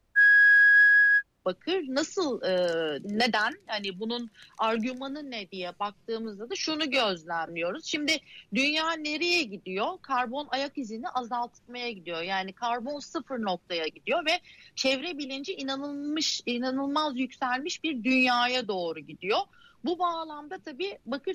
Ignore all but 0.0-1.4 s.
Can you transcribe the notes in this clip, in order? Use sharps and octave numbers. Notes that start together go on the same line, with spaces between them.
G#6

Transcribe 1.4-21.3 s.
Bakır. Nasıl, e, neden? Yani bunun argümanı ne diye baktığımızda da şunu gözlemliyoruz. Şimdi dünya nereye gidiyor? Karbon ayak izini azaltmaya gidiyor. Yani karbon sıfır noktaya gidiyor ve çevre bilinci inanılmış, inanılmaz yükselmiş bir dünyaya doğru gidiyor. Bu bağlamda tabii bakır